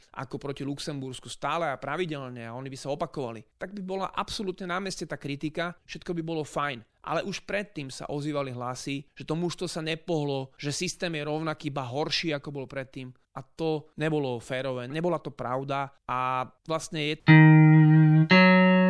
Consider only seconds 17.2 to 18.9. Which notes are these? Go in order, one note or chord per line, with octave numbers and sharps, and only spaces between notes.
D#3
F#3